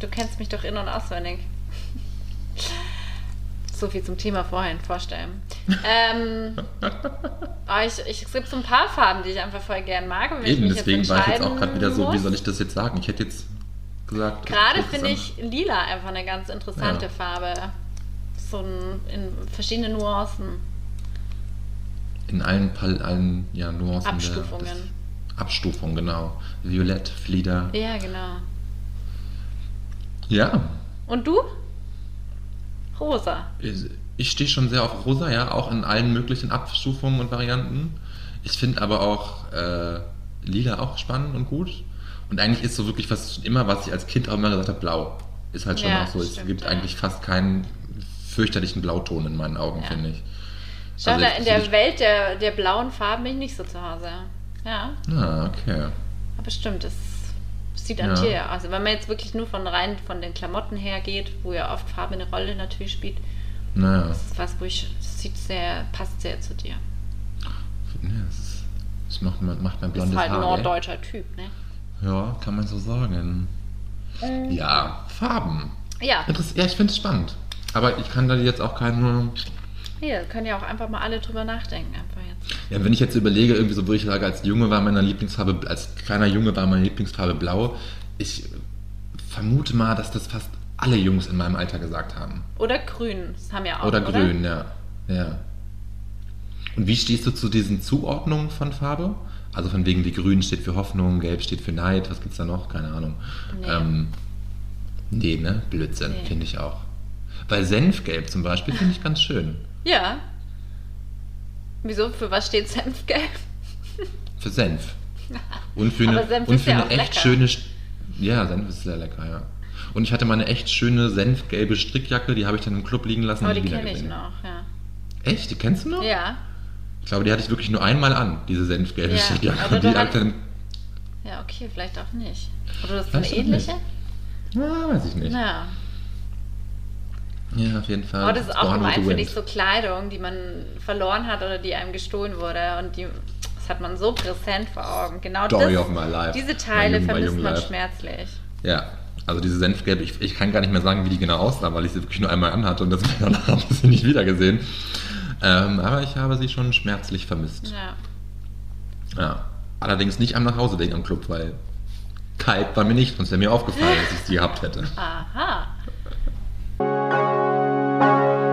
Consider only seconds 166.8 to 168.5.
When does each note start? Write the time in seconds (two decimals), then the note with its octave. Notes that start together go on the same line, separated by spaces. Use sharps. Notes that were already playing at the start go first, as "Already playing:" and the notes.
Already playing: C#3 G#3 C#4 F#4
167.11 C#3 G#3 C#4 F#4
168.00 C#3 G#3 C#4 F#4